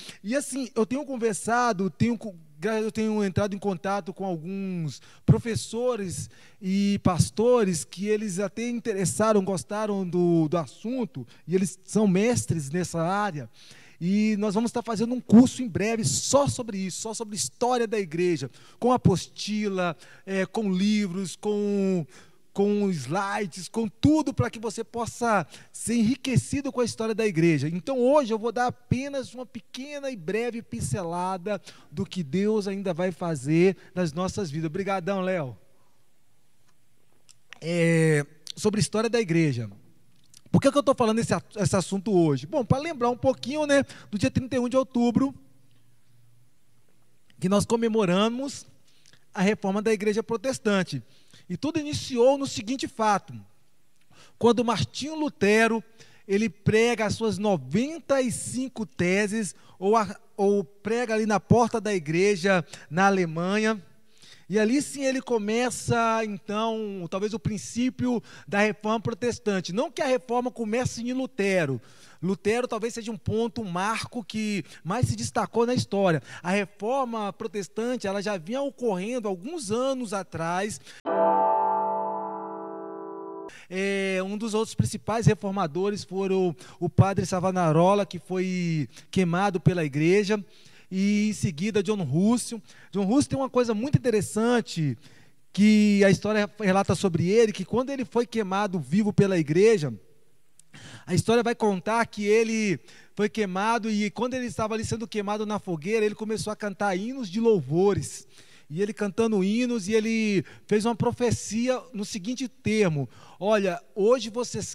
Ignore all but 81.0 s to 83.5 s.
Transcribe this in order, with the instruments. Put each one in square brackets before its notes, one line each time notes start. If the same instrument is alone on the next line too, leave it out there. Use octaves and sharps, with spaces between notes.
[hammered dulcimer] D3 E3 G3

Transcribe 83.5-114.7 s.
É, um dos outros principais reformadores foram o, padre Savonarola, que foi queimado pela igreja, e em seguida John Russell. John Russell tem uma coisa muito interessante que a história relata sobre ele, que quando ele foi queimado vivo pela igreja, a história vai contar que ele foi queimado e quando ele estava ali sendo queimado na fogueira, ele começou a cantar hinos de louvores. E ele cantando hinos e ele fez uma profecia no seguinte termo: Olha, hoje vocês